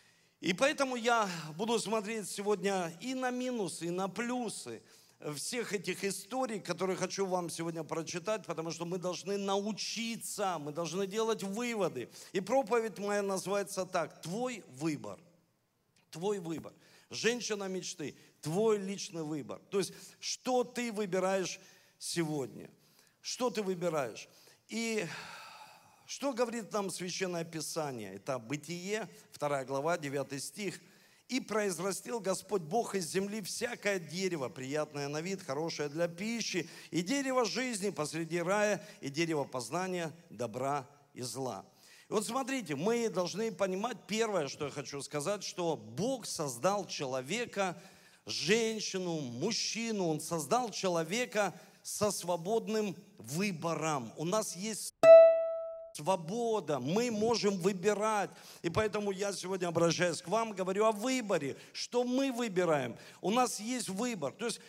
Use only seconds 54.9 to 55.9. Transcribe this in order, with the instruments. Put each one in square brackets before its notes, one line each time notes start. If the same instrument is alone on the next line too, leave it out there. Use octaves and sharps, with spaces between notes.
[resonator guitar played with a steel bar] E5